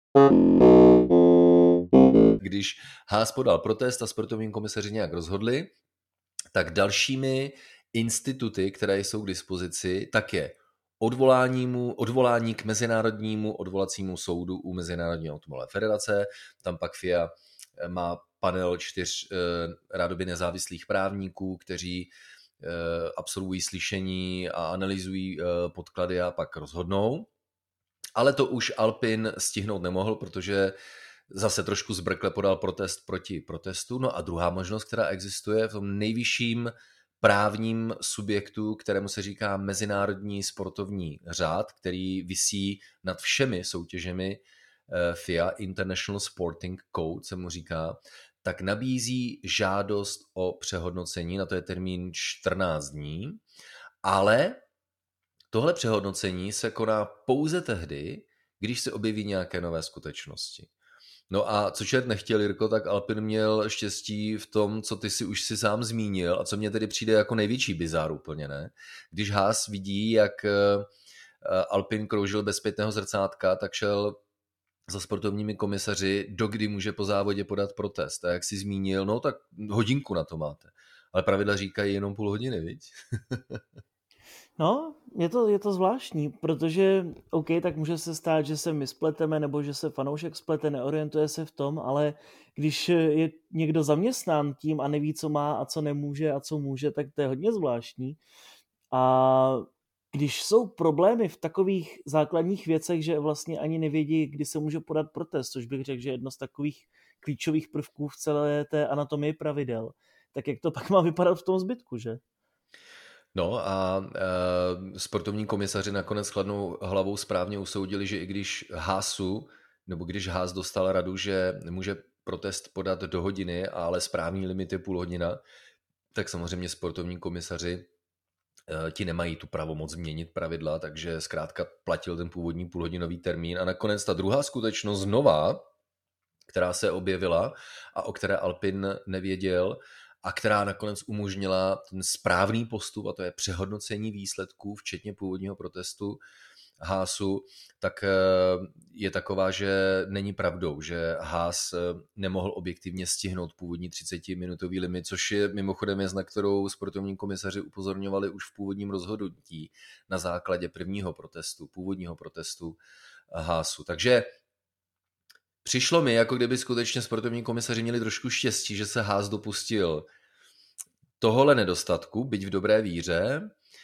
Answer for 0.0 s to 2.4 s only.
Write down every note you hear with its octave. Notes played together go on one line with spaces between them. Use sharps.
C#3
F1
B1
F2
C2
A1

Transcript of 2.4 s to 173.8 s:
Když Haas podal protest a sportovní komisaři nějak rozhodli, tak dalšími instituty, které jsou k dispozici, tak je odvolánímu, odvolání k Mezinárodnímu odvolacímu soudu u Mezinárodní automobilové federace. Tam pak FIA eh, má panel čtyř eh, rádoby nezávislých právníků, kteří eh, absolvují slyšení a analyzují podklady a pak rozhodnou. Ale to už Alpin stihnout nemohl, protože zase trošku zbrkle podal protest proti protestu. No a druhá možnost, která existuje v tom nejvyšším právním subjektu, kterému se říká Mezinárodní sportovní řád, který visí nad všemi soutěžemi eh, FIA, International Sporting Code se mu říká, tak nabízí žádost o přehodnocení, na to je termín 14 dní, ale tohle přehodnocení se koná pouze tehdy, když se objeví nějaké nové skutečnosti. No a co člověk nechtěl, Jirko, tak Alpin měl štěstí v tom, co ty si už si sám zmínil a co mě tedy přijde jako největší bizár úplně, ne? Když Haas vidí, jak eh, Alpin kroužil bez zpětného zrcátka, tak šel za sportovními komisaři, dokdy může po závodě podat protest. A jak si zmínil, no tak hodinku na to máte. Ale pravidla říkají jenom půl hodiny, viď? No, je to, je to zvláštní, protože OK, tak může se stát, že se my spleteme, nebo že se fanoušek splete, neorientuje se v tom, ale když je někdo zaměstnán tím a neví, co má a co nemůže a co může, tak to je hodně zvláštní. A když jsou problémy v takových základních věcech, že vlastně ani nevědí, kdy se může podat protest, což bych řekl, že je jedno z takových klíčových prvků v celé té anatomii pravidel, tak jak to pak má vypadat v tom zbytku, že? No a e, sportovní komisaři nakonec chladnou hlavou správně usoudili, že i když Hásu, nebo když Hás dostal radu, že může protest podat do hodiny, ale správný limit je půl hodina, tak samozřejmě sportovní komisaři e, ti nemají tu pravomoc změnit pravidla, takže zkrátka platil ten původní půlhodinový termín. A nakonec ta druhá skutečnost nová, která se objevila a o které Alpin nevěděl, a která nakonec umožnila ten správný postup, a to je přehodnocení výsledků, včetně původního protestu Hásu, tak eh, je taková, že není pravdou, že Hás eh, nemohl objektivně stihnout původní 30-minutový limit, což je mimochodem je na kterou sportovní komisaři upozorňovali už v původním rozhodnutí na základě prvního protestu, původního protestu Hásu. Takže přišlo mi, jako kdyby skutečně sportovní komisaři měli trošku štěstí, že se Haas dopustil tohle nedostatku, byť v dobré víře,